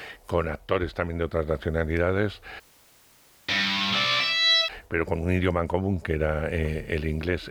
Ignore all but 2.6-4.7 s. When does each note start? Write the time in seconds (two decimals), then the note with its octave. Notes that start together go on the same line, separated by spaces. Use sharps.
3.49 G2
3.94 C4 D5
4.20 E5